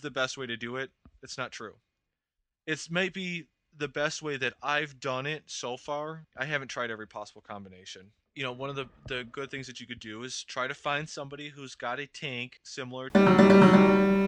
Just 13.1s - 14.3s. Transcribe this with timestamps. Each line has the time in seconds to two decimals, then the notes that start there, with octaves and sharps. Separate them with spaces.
13.15 G3
13.26 F#3
13.39 G3
13.50 G3
13.62 F#3
13.73 G3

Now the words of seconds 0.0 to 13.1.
the best way to do it, it's not true. It's maybe the best way that I've done it so far. I haven't tried every possible combination. You know, one of the, the good things that you could do is try to find somebody who's got a tank similar